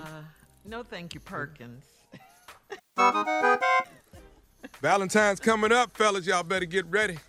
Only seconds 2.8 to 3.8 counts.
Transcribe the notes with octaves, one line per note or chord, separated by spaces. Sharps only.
G3 B3 C#6 E6
G#3 D#4 D#6
D#4 F#5
B3 G#4 B4 G5
C5 F5 F#5 C6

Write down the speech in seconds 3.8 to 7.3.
Valentine's coming up, fellas. Y'all better get ready.